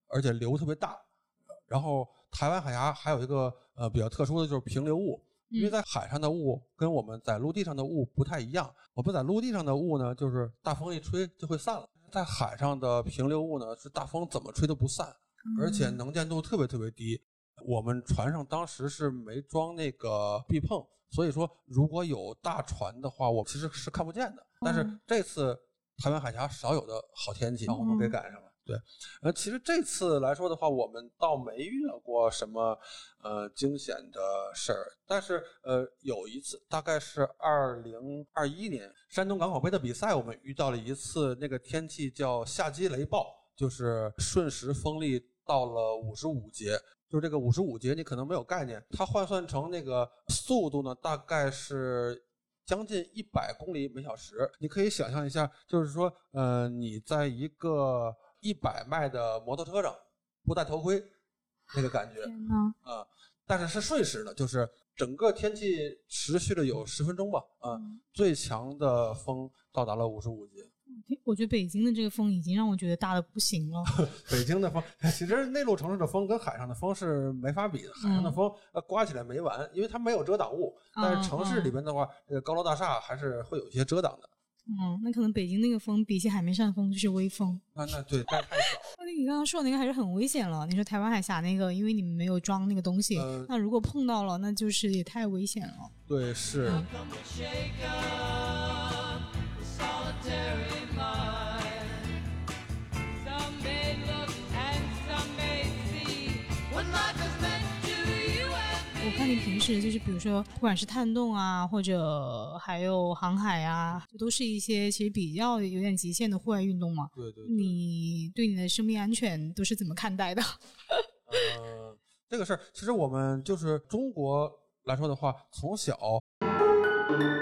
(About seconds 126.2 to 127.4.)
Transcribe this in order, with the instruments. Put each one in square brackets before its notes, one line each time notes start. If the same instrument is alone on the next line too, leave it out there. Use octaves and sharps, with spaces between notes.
[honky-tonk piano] F2
G#4
F#6
D3
A6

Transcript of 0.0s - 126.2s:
而且流特别大，然后台湾海峡还有一个呃比较特殊的就是平流雾，因为在海上的雾跟我们在陆地上的雾不太一样。我们在陆地上的雾呢，就是大风一吹就会散了；在海上的平流雾呢，是大风怎么吹都不散，而且能见度特别特别低。我们船上当时是没装那个避碰，所以说如果有大船的话，我其实是看不见的。但是这次台湾海峡少有的好天气，然后我们给赶上了。对，呃，其实这次来说的话，我们倒没遇到过什么呃惊险的事儿，但是呃有一次，大概是二零二一年山东港口杯的比赛，我们遇到了一次那个天气叫夏季雷暴，就是瞬时风力到了五十五节，就是这个五十五节你可能没有概念，它换算成那个速度呢，大概是将近一百公里每小时，你可以想象一下，就是说呃你在一个一百迈的摩托车上不戴头盔，那个感觉啊，但是是瞬时的，就是整个天气持续了有十分钟吧，啊，最强的风到达了五十五级。我觉得北京的这个风已经让我觉得大的不行了。北京的风，其实内陆城市的风跟海上的风是没法比的。海上的风呃刮起来没完，因为它没有遮挡物。但是城市里边的话，这个高楼大厦还是会有一些遮挡的。嗯，那可能北京那个风比起海面上的风就是微风。那那对，但太小。那你刚刚说的那个还是很危险了。你说台湾海峡那个，因为你们没有装那个东西，那如果碰到了，那就是也太危险了。对，是。我看你平时就是，比如说，不管是探洞啊，或者还有航海啊，这都是一些其实比较有点极限的户外运动嘛。对对。你对你的生命安全都是怎么看待的？呃，这个事儿，其实我们就是中国来说的话，从小